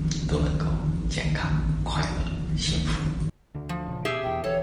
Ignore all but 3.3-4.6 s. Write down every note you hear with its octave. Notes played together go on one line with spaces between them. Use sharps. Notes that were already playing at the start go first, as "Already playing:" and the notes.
D2 D3
F3
D#1 A#2 C#3
B2 G4 G#4 E5
E2 B2 G5
D1 E3 A4 C#5